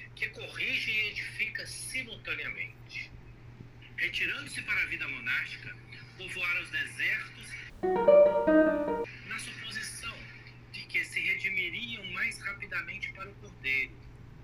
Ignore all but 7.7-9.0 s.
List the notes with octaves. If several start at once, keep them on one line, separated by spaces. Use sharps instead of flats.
F#4
A#4
D5
A#4
D#4
D4
A#4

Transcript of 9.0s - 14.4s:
na suposição de que se redimiriam mais rapidamente para o cordeiro.